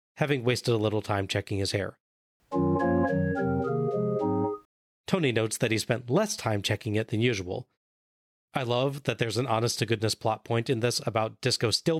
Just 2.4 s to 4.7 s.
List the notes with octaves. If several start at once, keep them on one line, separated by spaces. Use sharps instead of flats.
F#2 D#3 F#3 C#4 F4
F#2 F3 A#3 C#4 F4 C#5
F#2 D#3 F#3 C#5
F2 C3 F#3 C4 A#4
C3 D#3 A#3 G#4
C3 F3 G#3
G#2 F#3 C4 D#4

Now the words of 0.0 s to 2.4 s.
having wasted a little time checking his hair.